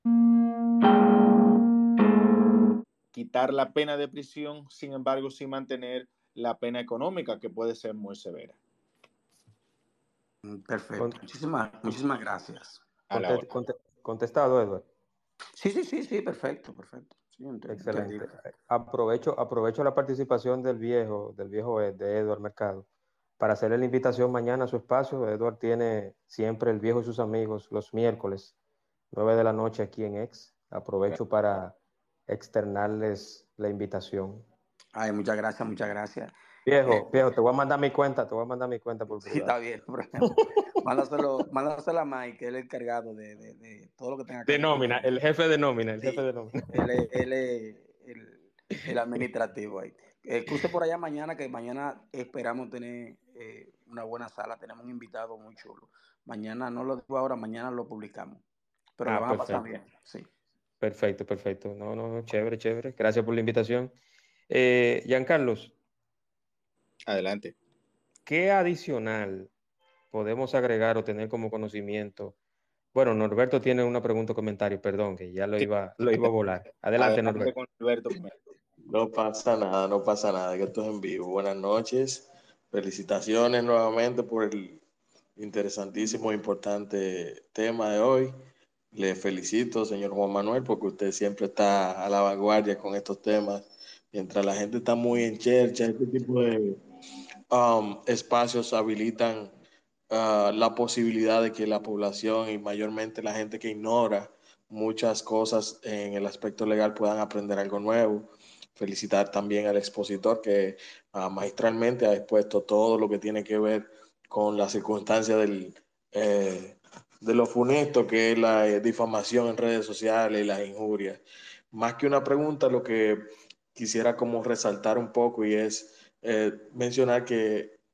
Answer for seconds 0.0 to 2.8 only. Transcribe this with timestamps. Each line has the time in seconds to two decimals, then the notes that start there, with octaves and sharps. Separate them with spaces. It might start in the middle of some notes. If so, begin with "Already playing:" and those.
0.05 A#3
0.82 C2 G#3 G5
1.99 G#2 G#3 A3